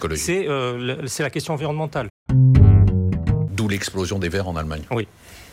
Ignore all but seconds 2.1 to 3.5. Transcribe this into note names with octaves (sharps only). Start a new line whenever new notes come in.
C3
G1 E2
F#2
E2
A2 D#3